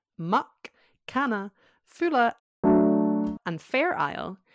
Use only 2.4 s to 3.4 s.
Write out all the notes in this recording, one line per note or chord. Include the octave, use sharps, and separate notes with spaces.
F#3 A3 D4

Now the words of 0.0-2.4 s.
Muck, Canna, Foula,